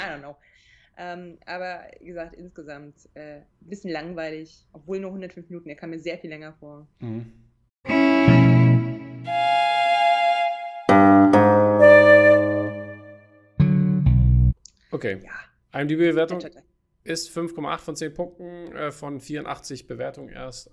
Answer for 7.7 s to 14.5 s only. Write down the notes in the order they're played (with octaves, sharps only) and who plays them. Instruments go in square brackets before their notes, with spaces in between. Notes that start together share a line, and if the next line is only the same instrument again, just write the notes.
[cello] C#4 E4
[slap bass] B2 F3 A3
[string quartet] F5 G#5
[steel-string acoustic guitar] G2
G#2
[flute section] D5
[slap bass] D3 F#3
B1